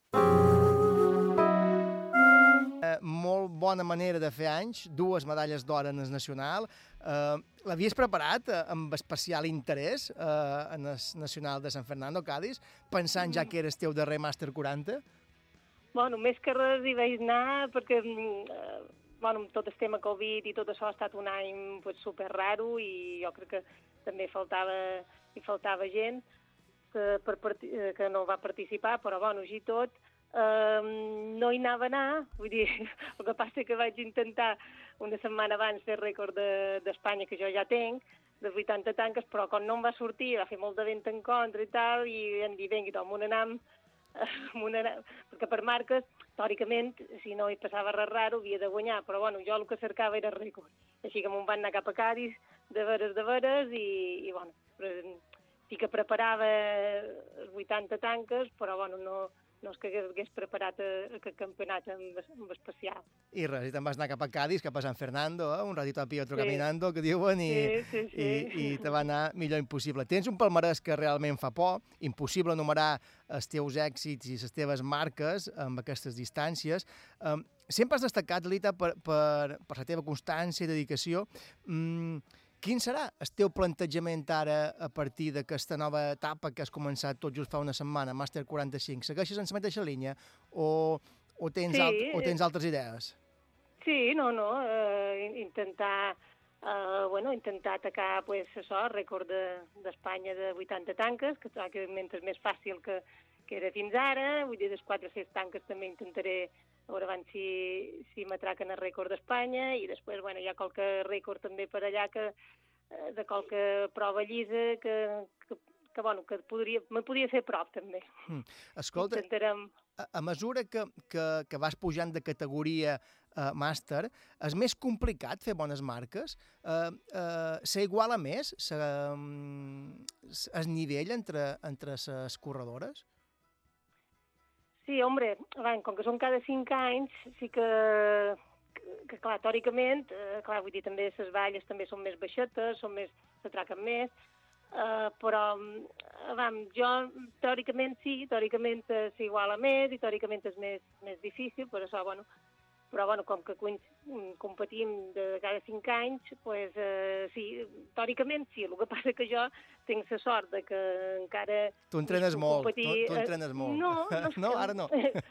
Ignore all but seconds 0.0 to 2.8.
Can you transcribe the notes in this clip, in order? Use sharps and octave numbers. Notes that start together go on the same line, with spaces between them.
F#2 B2 F3 C4 C#4 G4 G#4
F#3 F#4
E4 D#5
C4 C#4 F5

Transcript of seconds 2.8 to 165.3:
molt bona manera de fer anys, dues medalles d'or en el nacional, Uh, L'havies preparat uh, amb especial interès uh, en el Nacional de San Fernando, Cádiz, pensant ja que eres teu darrer màster 40? Bueno, més que res hi vaig anar perquè uh, bueno, tot el tema Covid i tot això ha estat un any pues, super raro i jo crec que també faltava, hi faltava gent que, per, que no va participar, però bueno, així tot eh, no hi anava a anar, vull dir, el que passa que vaig intentar una setmana abans fer rècord d'Espanya, de, que jo ja tenc, de 80 tanques, però quan no em va sortir, va fer molt de vent en contra i tal, i em dir, vinga, tom, un anam, perquè per marques, teòricament, si no hi passava res raro, havia de guanyar, però bueno, jo el que cercava era rècord. Així que me'n van anar cap a Cádiz, de veres, de veres, i, i bueno, sí que preparava 80 tanques, però bueno, no, no és que hagués preparat eh, aquest campionat en, en especial. I res, i te'n vas anar cap a Cádiz, cap a San Fernando, eh? un ratito a pie, otro sí. caminando, que diuen, i, sí, sí, sí. i, i te va anar millor impossible. Tens un palmarès que realment fa por, impossible enumerar els teus èxits i les teves marques amb aquestes distàncies. Um, sempre has destacat, Lita, per, per, per la teva constància i dedicació. Mm, Quin serà el teu plantejament ara a partir d'aquesta nova etapa que has començat tot just fa una setmana, Màster 45? Segueixes en la mateixa línia o, o, tens, sí. alt, o tens altres idees? Sí, no, no, eh, intentar, eh, bueno, intentar atacar pues, això, el rècord d'Espanya de, de 80 tanques, que òbviament és més fàcil que, que era fins ara, vull dir, dels 4 o 6 tanques també intentaré a veure abans si, si m'atraquen el rècord d'Espanya i després, bueno, hi ha qualque rècord també per allà que, eh, de qualque prova llisa que, que, que bueno, que podria, me podria fer prop també. Mm. Escolta, Intentarem... a, a mesura que, que, que vas pujant de categoria uh, màster, és més complicat fer bones marques? Uh, uh, S'iguala més se, um, es nivell entre, entre les corredores? Sí, van, com que són cada cinc anys, sí que, que, que clar, teòricament, eh, clar, vull dir, també les valles també són més baixetes, són més, s'atraquen més, eh, però, eh, vam, jo, teòricament sí, teòricament s'iguala més i teòricament és més, més difícil, per això, bueno, però bueno, com que competim de cada cinc anys, pues, eh, sí, teòricament sí, el que passa que jo tinc la sort de que encara... Tu entrenes molt, competir... tu, tu entrenes molt. No, no, no ara no.